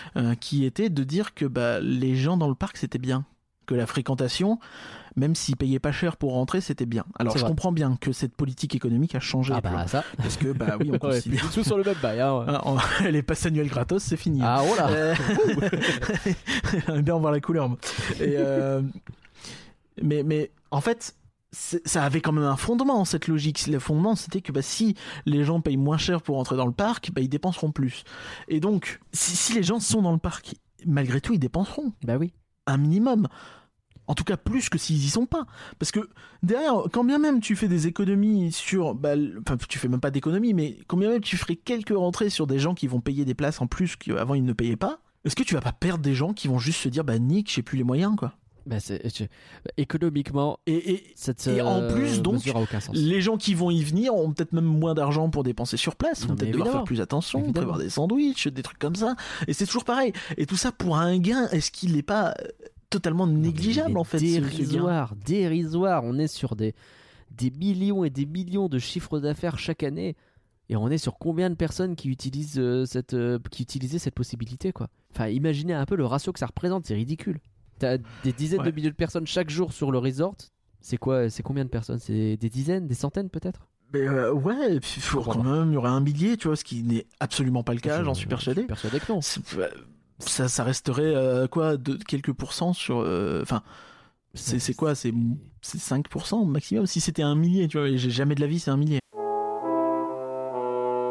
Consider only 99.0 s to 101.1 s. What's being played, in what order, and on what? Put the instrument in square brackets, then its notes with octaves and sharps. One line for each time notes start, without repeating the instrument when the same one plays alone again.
[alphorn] A2 [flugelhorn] G#4
[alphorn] C3 [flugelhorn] E4
[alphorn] C3
B2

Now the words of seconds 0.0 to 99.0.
euh, qui était de dire que bah, les gens dans le parc c'était bien. Que la fréquentation, même s'ils payaient pas cher pour rentrer, c'était bien. Alors je vrai. comprends bien que cette politique économique a changé. Ah bah ça, Parce que, bah oui, on considère. tout sur le même bail. hein, ouais. Ah, les passes annuelles gratos, c'est fini. Ah oh là Euh, bien voir la couleur. Et, euh, mais, mais en fait, ça avait quand même un fondement, cette logique. Le fondement, c'était que bah, si les gens payent moins cher pour entrer dans le parc, bah, ils dépenseront plus. Et donc, si, si les gens sont dans le parc, malgré tout, ils dépenseront Bah oui. Un minimum. En tout cas, plus que s'ils y sont pas. Parce que derrière, quand bien même tu fais des économies sur. Bah, enfin, tu fais même pas d'économies, mais combien même tu ferais quelques rentrées sur des gens qui vont payer des places en plus qu'avant ils ne payaient pas, est-ce que tu vas pas perdre des gens qui vont juste se dire, bah, Nick, j'ai plus les moyens, quoi? Bah, économiquement, Et, et cette Et en euh, plus, donc, les gens qui vont y venir ont peut-être même moins d'argent pour dépenser sur place, vont peut-être devoir faire plus attention, Évidemment. prévoir des sandwichs, des trucs comme ça. Et c'est toujours pareil. Et tout ça pour un gain, est-ce qu'il n'est pas euh, totalement négligeable en fait ce- ce gain Dérisoire, dérisoire. On est sur des, des millions et des millions de chiffres d'affaires chaque année. Et on est sur combien de personnes qui utilisent, euh, cette, qui utilisaient cette possibilité quoi Enfin, imaginez un peu le ratio que ça représente, c'est ridicule. T'as des dizaines de milliers de personnes chaque jour sur le resort. C'est quoi C'est combien de personnes? C'est des dizaines, des centaines peut-être? Mais euh, ouais, et puis, faut quand même, il y aurait un millier, tu vois, ce qui n'est absolument pas le cas, Je- j'en suis persuadé. Je suis persuadé que non. Euh, Ça, ça resterait euh, quoi, de quelques pourcents sur. euh, Enfin, c'est quoi? C'est c'est 5% maximum? Si c'était un millier, tu vois, et j'ai jamais de la vie, c'est un millier.